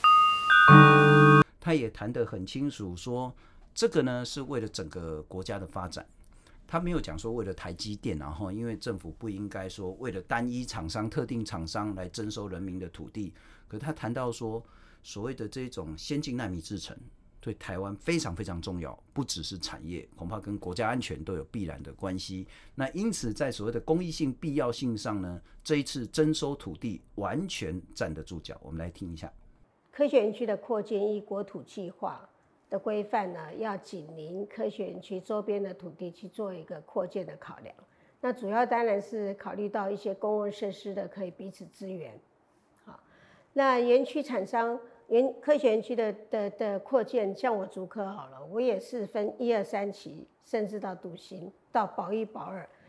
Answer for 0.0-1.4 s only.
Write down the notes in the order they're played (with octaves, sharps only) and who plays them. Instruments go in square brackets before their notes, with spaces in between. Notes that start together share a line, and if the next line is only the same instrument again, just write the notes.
[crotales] D#6
F#6 G6
[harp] D3 G3 D#4 [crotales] C#6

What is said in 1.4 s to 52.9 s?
他也谈得很清楚，说这个呢是为了整个国家的发展。他没有讲说为了台积电，然后因为政府不应该说为了单一厂商、特定厂商来征收人民的土地。可他谈到说，所谓的这种先进纳米制程对台湾非常非常重要，不只是产业，恐怕跟国家安全都有必然的关系。那因此，在所谓的公益性、必要性上呢，这一次征收土地完全站得住脚。我们来听一下，科学园区的扩建依国土计划。的规范呢，要紧邻科学园区周边的土地去做一个扩建的考量。那主要当然是考虑到一些公共设施的可以彼此支援。好，那园区厂商园科学园区的的的扩建，像我竹科好了，我也是分一二三期，甚至到独行到保一保二，